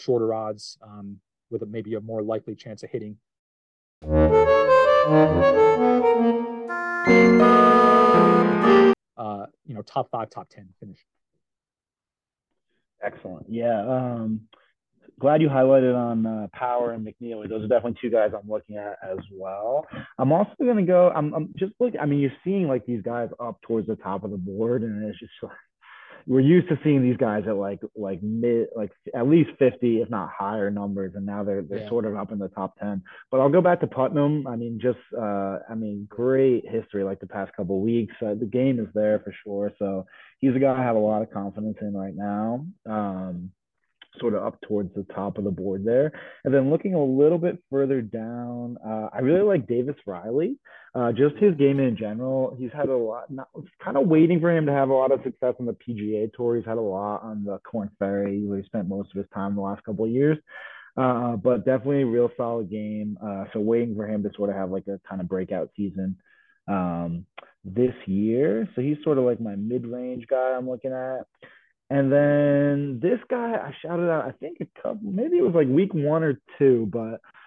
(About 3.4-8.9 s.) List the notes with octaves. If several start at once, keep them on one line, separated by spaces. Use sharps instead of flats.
D#2
A4
C#5
C5
D5
D#3
F2
C#5
A4
B3
A#4
A#3
F4
F#3 A#3 C7
A3 B3 D#5
F3 G#3
A#3 G4 G#4 D5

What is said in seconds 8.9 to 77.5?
uh, you know, top five, top 10 finish. Excellent. Yeah. Um, glad you highlighted on uh, Power and McNealy. Those are definitely two guys I'm looking at as well. I'm also going to go, I'm, I'm just looking, I mean, you're seeing like these guys up towards the top of the board, and it's just like, we're used to seeing these guys at like like mid like at least 50 if not higher numbers and now they're they're yeah. sort of up in the top 10 but i'll go back to putnam i mean just uh i mean great history like the past couple weeks uh, the game is there for sure so he's a guy i have a lot of confidence in right now um sort of up towards the top of the board there. And then looking a little bit further down, uh, I really like Davis Riley. Uh, just his game in general, he's had a lot. Not, kind of waiting for him to have a lot of success on the PGA Tour. He's had a lot on the Korn Ferry, where he spent most of his time the last couple of years. Uh, but definitely a real solid game. Uh, so waiting for him to sort of have like a kind of breakout season um, this year. So he's sort of like my mid-range guy I'm looking at. And then this guy, I shouted out, I think a couple, maybe it was like week one or two, but